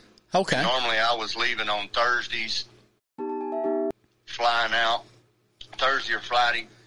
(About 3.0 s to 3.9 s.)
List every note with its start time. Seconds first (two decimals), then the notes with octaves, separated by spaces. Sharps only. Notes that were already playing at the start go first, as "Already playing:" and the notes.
3.18 B3 D#4 G4 A5
3.29 A5
3.41 G#5
3.52 E5
3.64 B3 D#4 G4